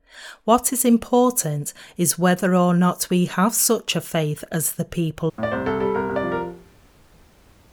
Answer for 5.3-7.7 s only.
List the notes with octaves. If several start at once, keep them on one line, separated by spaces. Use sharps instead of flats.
A2 D5
C2 C5
C2 A4
G3 A4
C2 A#4
C2
D5
F3
A#4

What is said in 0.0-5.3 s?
What is important is whether or not we have such a faith as the people